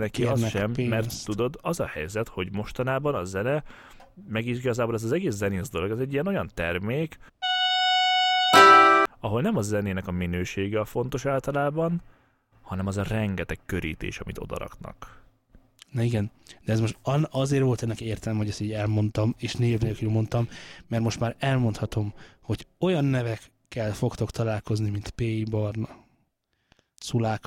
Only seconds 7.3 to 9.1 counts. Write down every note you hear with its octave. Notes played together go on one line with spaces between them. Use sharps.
F#5
E4 G4 D5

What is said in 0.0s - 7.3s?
neki az sem, pénzt. mert tudod, az a helyzet, hogy mostanában a zene, meg is igazából ez az egész zenész dolog, ez egy ilyen olyan termék,